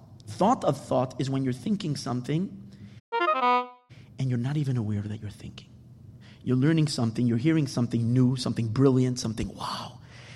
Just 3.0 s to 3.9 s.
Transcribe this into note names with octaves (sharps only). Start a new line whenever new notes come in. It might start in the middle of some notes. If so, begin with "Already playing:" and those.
A#4
F4
D#5
C4
B3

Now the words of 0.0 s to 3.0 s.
thought of thought is when you're thinking something